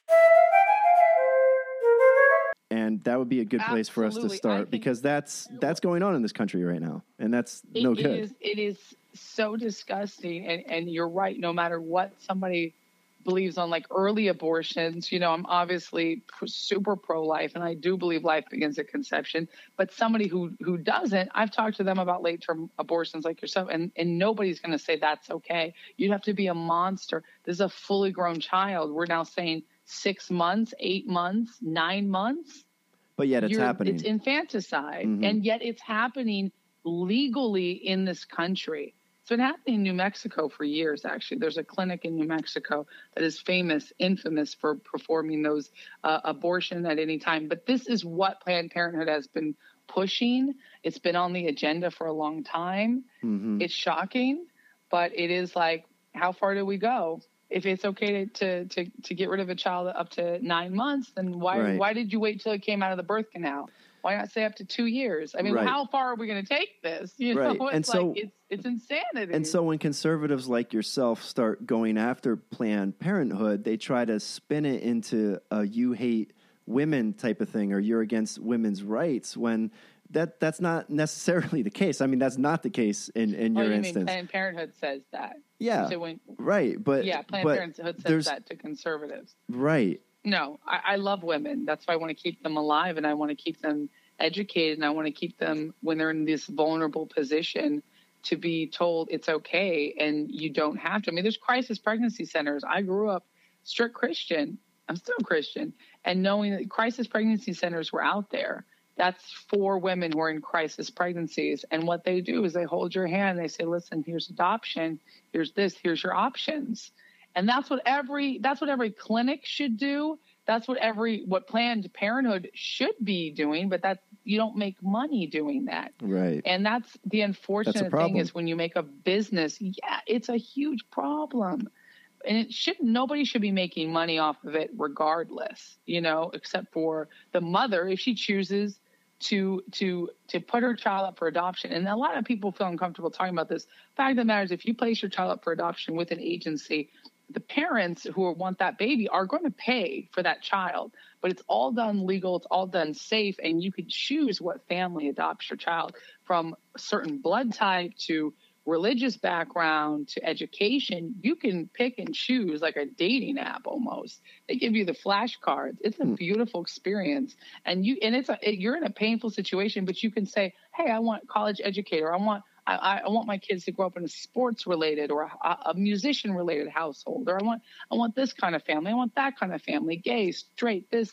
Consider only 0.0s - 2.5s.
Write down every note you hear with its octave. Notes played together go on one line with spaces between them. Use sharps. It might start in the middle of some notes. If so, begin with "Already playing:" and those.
E5
F5
G5
G#5
F5
F5
E5
C5
A#4
C5
C#5
E5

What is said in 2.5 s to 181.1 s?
and that would be a good place for us to start because that's that's going on in this country right now, and that's It no is- good. it is so disgusting, and and you're right. No matter what somebody believes on, like early abortions, you know, I'm obviously super pro life, and I do believe life begins at conception. But somebody who who doesn't, I've talked to them about late term abortions, like yourself, and and nobody's going to say that's okay. You'd have to be a monster. This is a fully grown child. We're now saying six months, eight months, nine months But yet it's happening. It's infanticide, Mhm. and yet it's happening legally in this country. It's been happening in New Mexico for years. Actually, there's a clinic in New Mexico that is famous, infamous for performing those uh, abortion at any time. But this is what Planned Parenthood has been pushing. It's been on the agenda for a long time. Mhm. It's shocking, but it is like, how far do we go? If it's okay to, to, to, get rid of a child up to nine months, then why Right. why did you wait till it came out of the birth canal? Why not say up to two years? I mean, Right. how far are we going to take this? You know, Right. it's And so- like it's it's insanity. And so when conservatives like yourself start going after Planned Parenthood, they try to spin it into a you hate women type of thing or you're against women's rights when that that's not necessarily the case. I mean, that's not the case in, in oh, your you mean instance. Planned Parenthood says that? yeah. So when right. But yeah, Planned but Parenthood says that to conservatives. right. No, I, I love women. That's why I want to keep them alive and I want to keep them educated and I want to keep them when they're in this vulnerable position to be told it's okay and you don't have to. I mean, there's crisis pregnancy centers. I grew up strict Christian. I'm still Christian. And knowing that crisis pregnancy centers were out there, that's for women who are in crisis pregnancies. And what they do is they hold your hand. They say, listen, here's adoption. Here's this. Here's your options. And that's what every that's what every clinic should do. That's what every what Planned Parenthood should be doing, but that you don't make money doing that. Right. And that's the unfortunate thing is when you make a business, yeah, it's a huge problem. And it should nobody should be making money off of it regardless, you know, except for the mother if she chooses to to to put her child up for adoption. And a lot of people feel uncomfortable talking about this. Fact of the matter is if you place your child up for adoption with an agency, the parents who want that baby are going to pay for that child, but it's all done legal, it's all done safe, and you can choose what family adopts your child from certain blood type to religious background to education. You can pick and choose like a dating app almost. They give you the flashcards. It's a hmm. beautiful experience, and you and it's a, you're in a painful situation, but you can say, "Hey, I want college educator. I want." I, I want my kids to grow up in a sports related or a, a musician related household, or I want I want this kind of family, I want that kind of family, gay, straight, this,